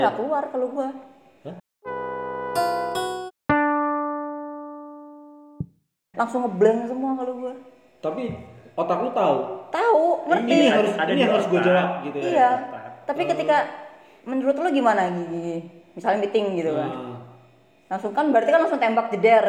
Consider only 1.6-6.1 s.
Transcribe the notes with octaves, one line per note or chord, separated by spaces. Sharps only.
C2 G#4 B4
F4
F#4
D4 D5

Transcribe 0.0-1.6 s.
ya. nggak keluar kalau gua. Hah?